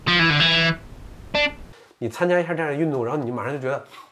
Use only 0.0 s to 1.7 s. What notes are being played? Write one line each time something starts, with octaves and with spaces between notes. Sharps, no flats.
F3
E3
D3
E3
D4